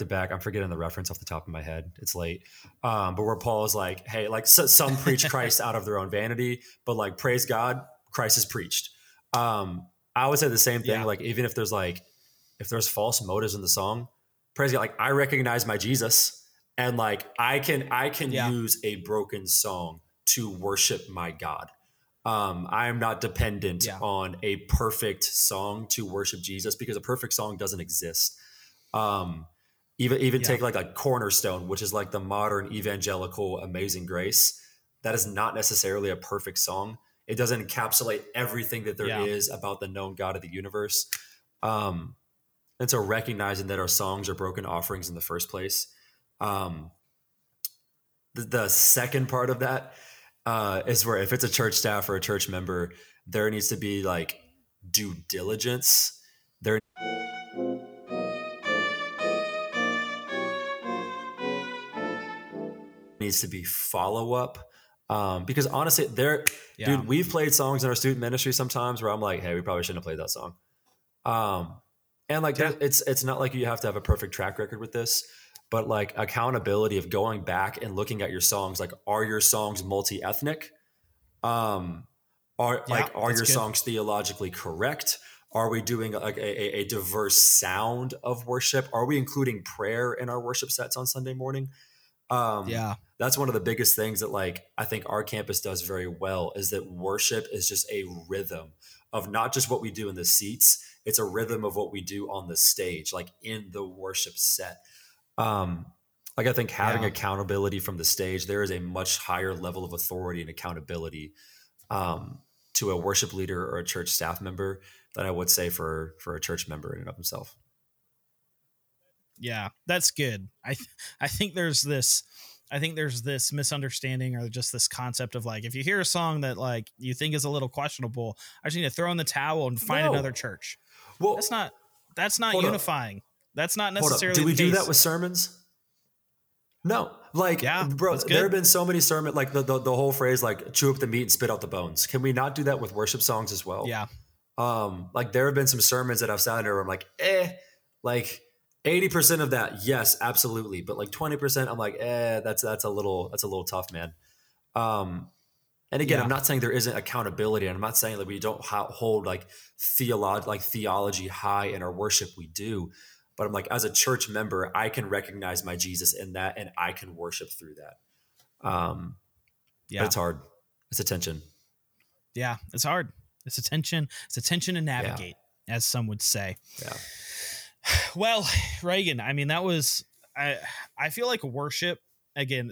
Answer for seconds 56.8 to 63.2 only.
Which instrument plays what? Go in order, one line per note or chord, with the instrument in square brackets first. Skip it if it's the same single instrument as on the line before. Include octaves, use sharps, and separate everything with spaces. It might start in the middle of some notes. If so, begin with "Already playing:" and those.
[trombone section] A2 F3 A#3 [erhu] F#5
[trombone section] B2 G#3 C4 F4
[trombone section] E2 B2 F#3 A#3 [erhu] D#5
[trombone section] A#1 G#2 F3 A3 [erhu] D5
[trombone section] A2 F3 G#3 B3 [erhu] D#5
[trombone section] A#1 A#2 F3 A#3 D#4 [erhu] D5
[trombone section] B2 F#3 B3 E4 G4 [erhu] C#5
[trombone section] A#1 A#2 F#3 A#3 [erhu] C5
[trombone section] C#3 F#3 B3 [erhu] B4
[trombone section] B1 A#2 F3 A3 D4 [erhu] A4
[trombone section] G2 E3 A3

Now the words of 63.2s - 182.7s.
needs to be follow up. Um, because honestly, there, yeah. dude, we've played songs in our student ministry sometimes where I'm like, hey, we probably shouldn't have played that song. Um, and like, yeah. it's it's not like you have to have a perfect track record with this, but like accountability of going back and looking at your songs. Like, are your songs multi ethnic? Um, are yeah, like are your good. songs theologically correct? Are we doing like a, a, diverse sound of worship? Are we including prayer in our worship sets on Sunday morning? Um, yeah, that's one of the biggest things that like I think our campus does very well is that worship is just a rhythm of not just what we do in the seats. It's a rhythm of what we do on the stage, like in the worship set. Um, like I think having yeah. accountability from the stage, there is a much higher level of authority and accountability um, to a worship leader or a church staff member than I would say for for a church member in and of himself. Yeah, that's good. I I think there's this I think there's this misunderstanding or just this concept of like if you hear a song that like you think is a little questionable, I just need to throw in the towel and find no. another church. Well, that's not that's not unifying. Up. That's not necessarily. Do we do that with sermons? No, like, yeah, bro, there have been so many sermon, like the, the, the whole phrase, like chew up the meat and spit out the bones. Can we not do that with worship songs as well? Yeah. Um, like there have been some sermons that I've sat there where I'm like, eh, like 80% of that, yes, absolutely. But like 20%, I'm like, eh, that's, that's a little, that's a little tough, man. Um, and again, yeah. I'm not saying there isn't accountability, and I'm not saying that we don't hold like theology, like theology high in our worship. We do, but I'm like, as a church member, I can recognize my Jesus in that and I can worship through that. Um, yeah, it's hard. It's attention. Yeah, it's hard. It's attention. It's attention to navigate, yeah. as some would say. Yeah. Well, Reagan, I mean, that was, I, I feel like worship, again,